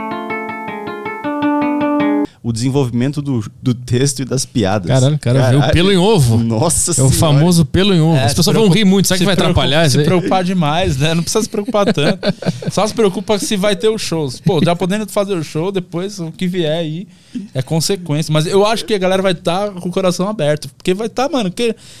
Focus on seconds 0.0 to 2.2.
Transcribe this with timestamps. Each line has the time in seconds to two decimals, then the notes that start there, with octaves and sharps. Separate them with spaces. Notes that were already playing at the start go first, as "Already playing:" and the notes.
Already playing: A3 C#4
0.11 F4
0.30 A4
0.49 A4
0.68 G#3
0.87 F4
1.05 A4
1.24 D4
1.42 D4
1.61 B3
1.81 D4
2.00 G#3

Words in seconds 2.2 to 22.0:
o desenvolvimento do, do texto e das piadas. Caralho, o cara viu pelo em ovo. Nossa É o Senhora. famoso pelo em ovo. É, As pessoas vão rir muito, será que se vai atrapalhar Se preocupar demais, né? Não precisa se preocupar tanto. Só se preocupa se vai ter os shows. Pô, já podendo fazer o show, depois o que vier aí é consequência. Mas eu acho que a galera vai estar com o coração aberto. Porque vai estar, mano, que